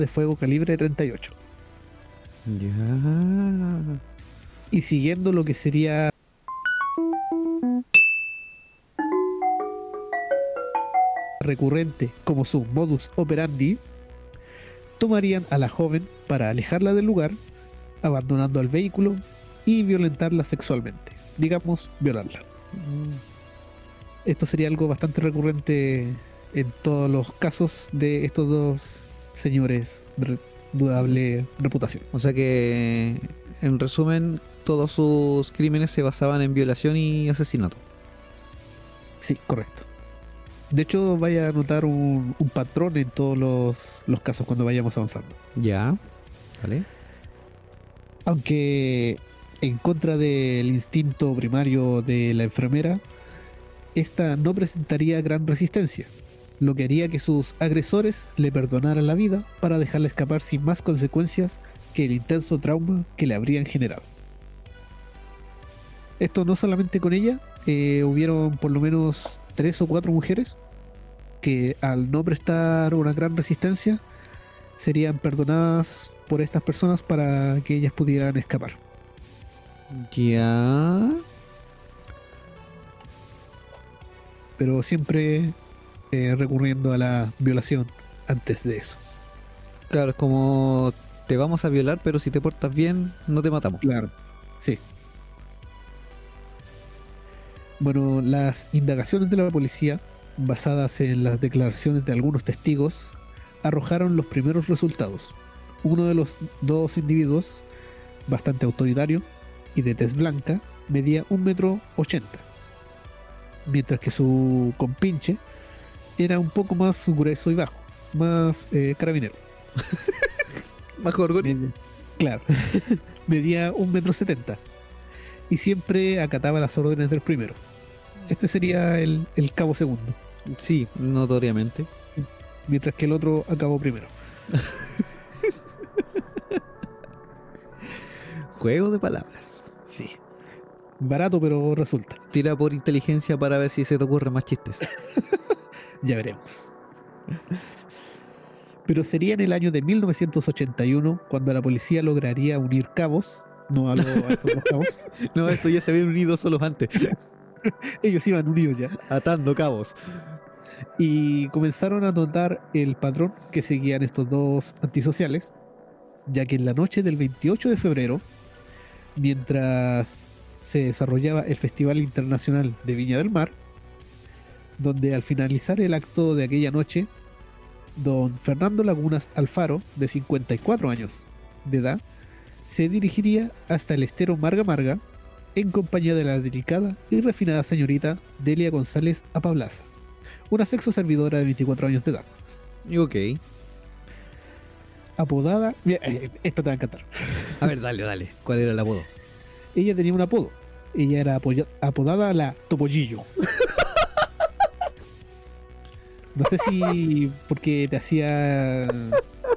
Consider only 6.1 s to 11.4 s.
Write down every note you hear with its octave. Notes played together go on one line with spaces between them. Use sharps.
C6
F#6
C#6
E4
G5
E4
E4
B3
E7
D#4
F#4
F#5
G#4
G#4
F5
C#5
B4
A5
F#5
F5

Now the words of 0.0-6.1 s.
de fuego calibre 38. Ya. y siguiendo lo que sería